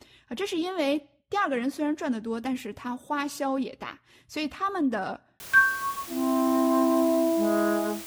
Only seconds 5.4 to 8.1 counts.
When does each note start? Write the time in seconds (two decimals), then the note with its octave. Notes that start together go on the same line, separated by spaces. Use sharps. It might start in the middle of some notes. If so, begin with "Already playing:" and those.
5.54 C#6 G6
6.09 C4 E4
7.37 G#3